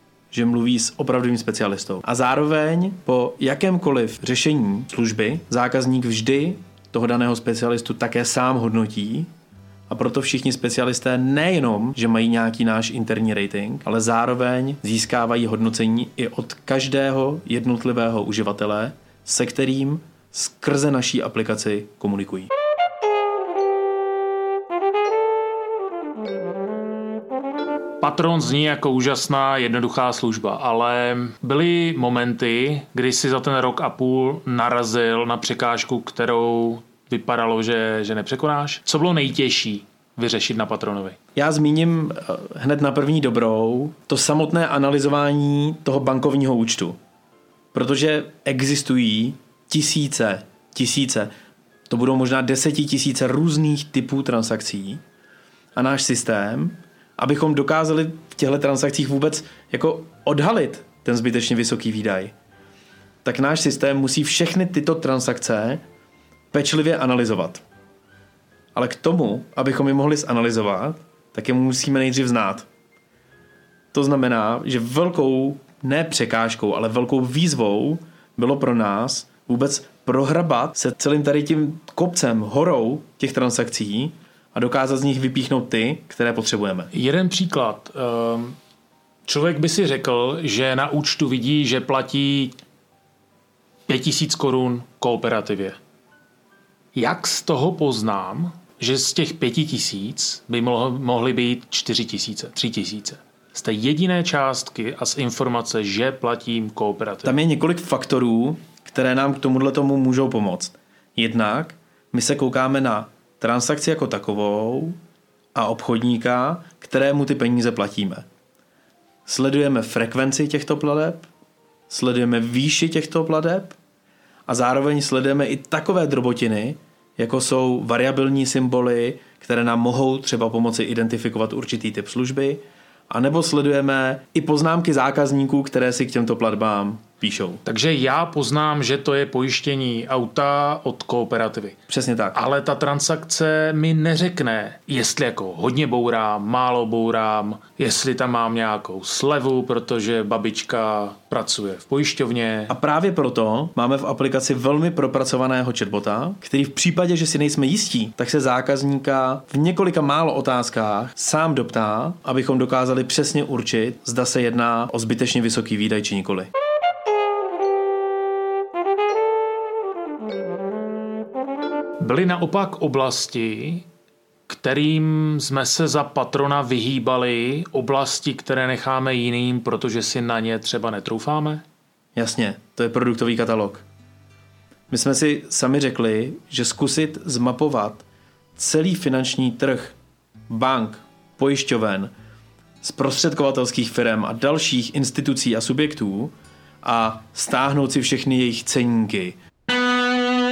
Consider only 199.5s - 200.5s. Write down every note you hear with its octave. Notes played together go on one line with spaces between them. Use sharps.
B3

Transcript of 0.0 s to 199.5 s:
že mluví s opravdovým specialistou. A zároveň po jakémkoliv řešení služby zákazník vždy toho daného specialistu také sám hodnotí a proto všichni specialisté nejenom, že mají nějaký náš interní rating, ale zároveň získávají hodnocení i od každého jednotlivého uživatele, se kterým skrze naší aplikaci komunikují. Patron zní jako úžasná, jednoduchá služba, ale byly momenty, kdy si za ten rok a půl narazil na překážku, kterou vypadalo, že, že nepřekonáš. Co bylo nejtěžší vyřešit na patronovi? Já zmíním eh, hned na první dobrou to samotné analyzování toho bankovního účtu. Protože existují tisíce, tisíce, to budou možná desetitisíce různých typů transakcí a náš systém, abychom dokázali v těchto transakcích vůbec jako odhalit ten zbytečně vysoký výdaj, tak náš systém musí všechny tyto transakce pečlivě analyzovat. Ale k tomu, abychom je mohli zanalizovat, tak je musíme nejdřív znát. To znamená, že velkou, ne překážkou, ale velkou výzvou bylo pro nás vůbec prohrabat se celým tady tím kopcem, horou těch transakcí a dokázat z nich vypíchnout ty, které potřebujeme. Jeden příklad. Ehm, člověk by si řekl, že na účtu vidí, že platí 5000 korun kooperativě. Jak z toho poznám, že z těch pěti tisíc by mohly být čtyři tisíce, tři tisíce? Z té jediné částky a z informace, že platím kooperativě. Tam je několik faktorů, které nám k tomuhle tomu můžou pomoct. Jednak my se koukáme na transakci jako takovou a obchodníka, kterému ty peníze platíme. Sledujeme frekvenci těchto pladeb, sledujeme výši těchto pladeb a zároveň sledujeme i takové drobotiny, jako jsou variabilní symboly, které nám mohou třeba pomoci identifikovat určitý typ služby, a nebo sledujeme i poznámky zákazníků, které si k těmto platbám píšou. Takže já poznám, že to je pojištění auta od kooperativy. Přesně tak. Ale ta transakce mi neřekne, jestli jako hodně bourám, málo bourám, jestli tam mám nějakou slevu, protože babička pracuje v pojišťovně. A právě proto máme v aplikaci velmi propracovaného chatbota, který v případě, že si nejsme jistí, tak se zákazníka v několika málo otázkách sám doptá, abychom dokázali přesně určit, zda se jedná o zbytečně vysoký výdaj či nikoli. Byly naopak oblasti, kterým jsme se za patrona vyhýbali, oblasti, které necháme jiným, protože si na ně třeba netroufáme? Jasně, to je produktový katalog. My jsme si sami řekli, že zkusit zmapovat celý finanční trh bank, pojišťoven, zprostředkovatelských firm a dalších institucí a subjektů a stáhnout si všechny jejich ceníky,